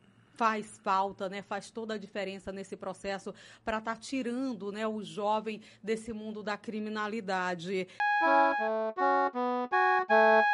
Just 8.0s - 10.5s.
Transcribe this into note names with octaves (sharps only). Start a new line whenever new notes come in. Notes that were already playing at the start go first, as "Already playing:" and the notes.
Already playing: G#5
C#4 E4
A3
C#4 F#4
B3
F#4 G#5
A3 G#5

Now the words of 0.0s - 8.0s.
faz falta, né? Faz toda a diferença nesse processo para estar tá tirando, né, o jovem desse mundo da criminalidade.